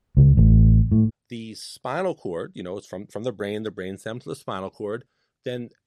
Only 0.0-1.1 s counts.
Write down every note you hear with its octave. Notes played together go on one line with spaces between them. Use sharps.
C#2
A1
A2